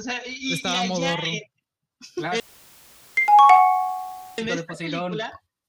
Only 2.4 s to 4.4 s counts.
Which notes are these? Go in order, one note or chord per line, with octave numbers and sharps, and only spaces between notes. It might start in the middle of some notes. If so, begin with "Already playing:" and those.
C7
G#5
C#6
F#5